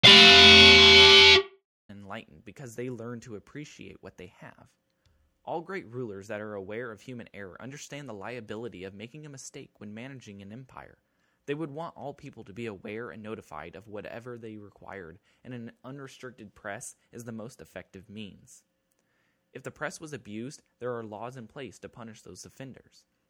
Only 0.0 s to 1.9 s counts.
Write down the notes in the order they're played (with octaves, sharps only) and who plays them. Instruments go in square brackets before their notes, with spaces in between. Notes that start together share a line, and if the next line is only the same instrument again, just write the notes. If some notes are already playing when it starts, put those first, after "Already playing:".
[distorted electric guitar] G4 F5